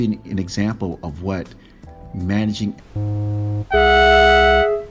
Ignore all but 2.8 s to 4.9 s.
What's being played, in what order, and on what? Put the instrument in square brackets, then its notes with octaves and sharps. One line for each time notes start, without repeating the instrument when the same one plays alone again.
[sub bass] G#2
[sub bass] C2 [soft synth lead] G#4 [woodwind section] E5 [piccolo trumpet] F#5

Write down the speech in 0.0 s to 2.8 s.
you an example of what managing